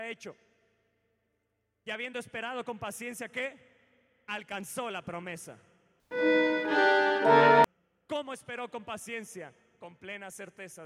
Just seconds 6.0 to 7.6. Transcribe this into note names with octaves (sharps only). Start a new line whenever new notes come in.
D#4 B4
D4 G4 G#4
D3 B3 D4 A#4 E5 A#5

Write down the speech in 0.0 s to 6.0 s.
ha hecho. Y habiendo esperado con paciencia, ¿qué? Alcanzó la promesa.